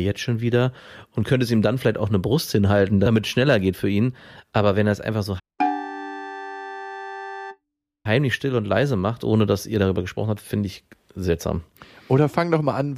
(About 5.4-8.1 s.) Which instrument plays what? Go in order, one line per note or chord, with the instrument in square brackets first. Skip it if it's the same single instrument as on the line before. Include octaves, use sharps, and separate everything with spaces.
[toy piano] D4 [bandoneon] G4 A5 [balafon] F#5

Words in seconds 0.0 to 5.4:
jetzt schon wieder und könntest ihm dann vielleicht auch eine Brust hinhalten, damit es schneller geht für ihn. Aber wenn er es einfach so